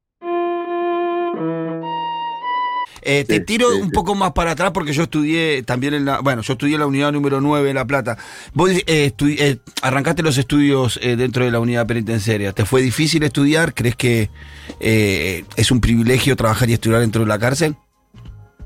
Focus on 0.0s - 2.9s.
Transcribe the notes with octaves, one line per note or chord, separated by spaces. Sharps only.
F4
F4
E3
A#5
B5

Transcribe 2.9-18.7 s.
Eh, te Sí, tiro sí, un sí. poco más para atrás porque yo estudié también en la. Bueno, yo estudié en la unidad número 9 de La Plata. Vos eh, eh, arrancaste los estudios eh, dentro de la unidad penitenciaria. ¿Te fue difícil estudiar? ¿Crees que eh, es un privilegio trabajar y estudiar dentro de la cárcel?